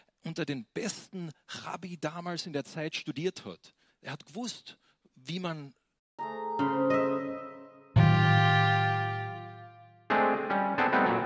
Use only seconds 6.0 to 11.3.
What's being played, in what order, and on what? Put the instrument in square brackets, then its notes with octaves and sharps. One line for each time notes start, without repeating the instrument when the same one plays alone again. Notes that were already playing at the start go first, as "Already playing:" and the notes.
[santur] A3 G#4 A#5
[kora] C#3 [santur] B4 C5 C6
[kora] D#5 E5
[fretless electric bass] A2 D#3 F#3 [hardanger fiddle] F4 G4
[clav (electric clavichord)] G#3 A3 C4 D4 G#4
G3 C#4
B3 C4 D4 G#4 A4
G3 A3 B3 C4 D#4
A#2 F#3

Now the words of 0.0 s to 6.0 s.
unter den besten Rabbi damals in der Zeit studiert hat. Er hat gewusst, wie man